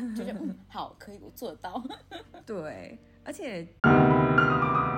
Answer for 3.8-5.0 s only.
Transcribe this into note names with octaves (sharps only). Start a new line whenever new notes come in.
D2 C3 D#3 B3 F6
B5
F6
D#6
D6
D#6